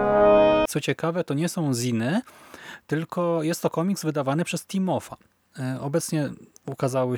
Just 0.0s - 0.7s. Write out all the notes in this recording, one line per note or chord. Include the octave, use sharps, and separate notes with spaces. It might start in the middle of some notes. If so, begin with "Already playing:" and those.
Already playing: C#3 G#3 B3
D#4